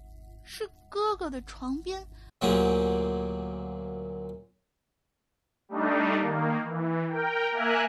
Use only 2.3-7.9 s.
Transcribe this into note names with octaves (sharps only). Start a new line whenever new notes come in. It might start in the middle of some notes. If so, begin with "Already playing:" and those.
D2 A#2 F#3 A#3 G4 G#4
G3 A3 D4 D#4
D#3 A#3
E3
A#4 G5
A#3 A#4 E5 G#5 F#6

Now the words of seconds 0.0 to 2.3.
是哥哥的床边